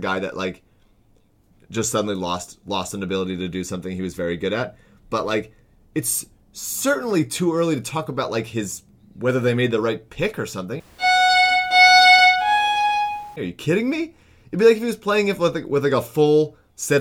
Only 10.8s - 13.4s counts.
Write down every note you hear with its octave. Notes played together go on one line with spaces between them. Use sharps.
F#5
F#5
G#5